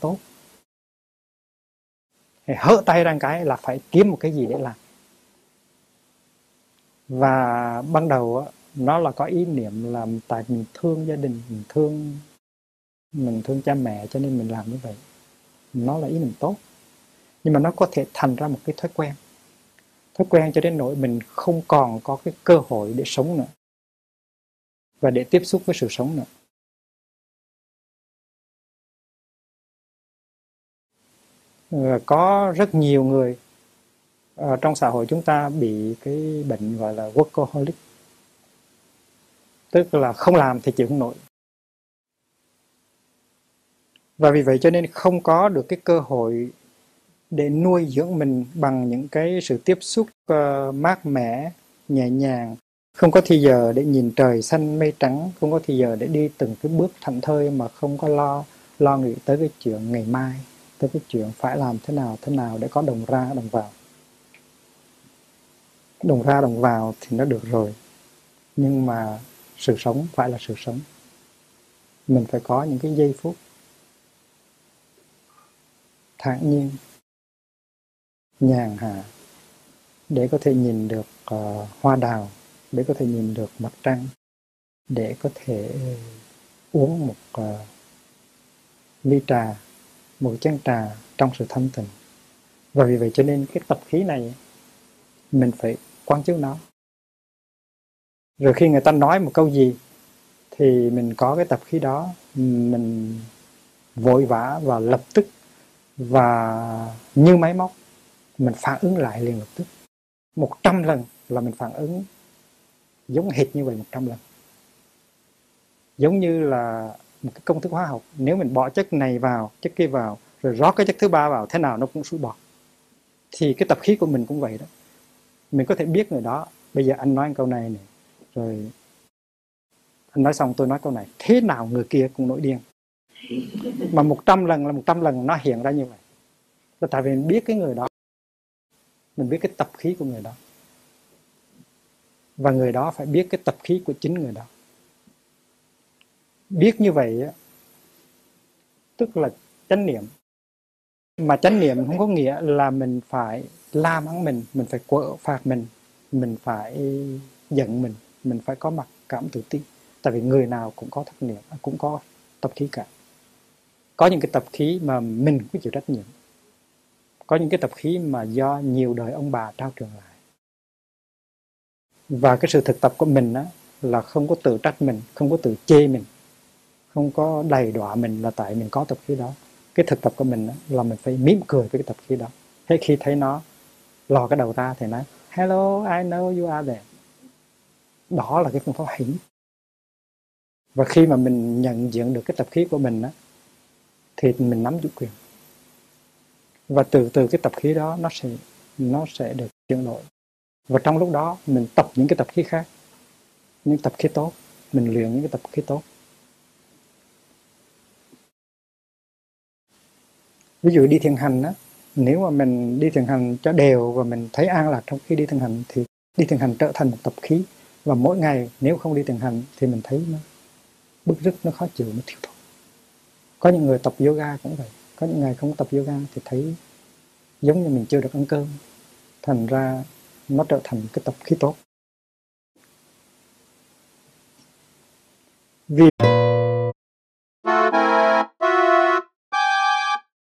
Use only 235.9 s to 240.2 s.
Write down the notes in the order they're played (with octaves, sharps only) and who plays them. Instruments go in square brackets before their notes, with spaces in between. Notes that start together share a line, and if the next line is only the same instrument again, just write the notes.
[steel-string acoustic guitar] A#2 B4
[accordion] A3 F4 F#4 A4
A3 C4 E4 A#4 G#5
F4 F#4 E5
G5 G#5 D6 G6